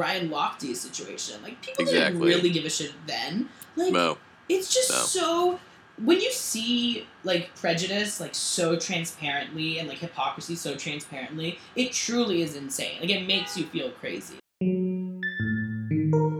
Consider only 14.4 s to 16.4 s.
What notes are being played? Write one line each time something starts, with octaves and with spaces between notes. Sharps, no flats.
F#3
A6
A2
D#3
A#4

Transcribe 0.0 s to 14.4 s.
Ryan Lochte's situation? Like people didn't really give a shit then. Like No, it's just No. so when you see like prejudice like so transparently and like hypocrisy so transparently, it truly is insane. Like it makes you feel crazy.